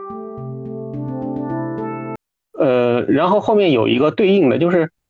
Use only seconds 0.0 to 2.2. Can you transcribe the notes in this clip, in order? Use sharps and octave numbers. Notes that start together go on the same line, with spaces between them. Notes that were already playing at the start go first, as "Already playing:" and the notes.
Already playing: G4
A3
C3
A3
C3 D4
C4
A3 D4
D4
C3 E4
A3 A4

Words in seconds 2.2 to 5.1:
呃，然后后面有一个对应的就是。